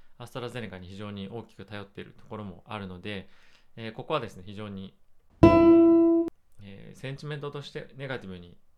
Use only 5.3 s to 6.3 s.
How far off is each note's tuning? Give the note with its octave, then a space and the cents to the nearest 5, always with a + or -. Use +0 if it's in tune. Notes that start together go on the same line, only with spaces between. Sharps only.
E4 +20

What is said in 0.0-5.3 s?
アストラゼネカに非常に大きく頼っているところもあるので、えー、ここはですね、非常に、